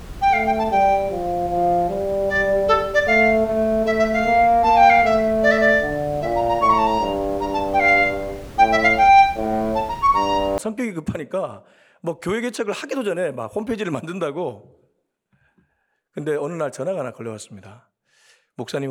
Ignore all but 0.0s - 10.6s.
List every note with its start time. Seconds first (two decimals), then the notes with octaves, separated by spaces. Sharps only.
0.21 G5
0.32 A3 F5
0.46 G5
0.58 A5
0.71 G3 G5
1.11 F3
1.50 F3
1.90 G3
2.29 D5
2.68 A4
2.94 D5
3.07 A3 F5
3.47 A3
3.86 A3 E5
3.99 E5
4.13 F5
4.26 A#3
4.63 A#3 A5
4.77 G5
4.90 F5
5.04 A3 E5
5.43 D5
5.51 E5
5.60 D5
5.82 D3
6.21 A#2 E5
6.36 A#5
6.48 A#5
6.61 A2 C#6
6.69 A#5
6.78 A5
6.87 A#5
7.01 G2
7.40 G2 A#5
7.53 A5
7.73 G5
7.80 F5
8.58 A2 G5
8.71 E5
8.83 F5
8.97 G5
9.36 A2
9.75 A5
9.89 A#5
10.02 C#6
10.14 G2 A#5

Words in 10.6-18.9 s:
성격이 급하니까 뭐 교회 개척을 하기도 전에 막 홈페이지를 만든다고. 근데 어느 날 전화가 하나 걸려왔습니다. 목사님